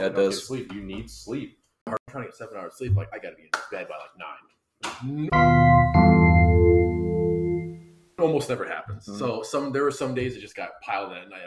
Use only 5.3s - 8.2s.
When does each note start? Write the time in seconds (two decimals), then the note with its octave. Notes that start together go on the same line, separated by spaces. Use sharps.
5.32 D#2 B2 F4 F5 C6 B6
5.94 E2 G2 F4 A4 C7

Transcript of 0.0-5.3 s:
Yeah, You it don't does. Sleep. You need sleep. I'm trying to get seven hours sleep. Like I got to be in bed by like nine.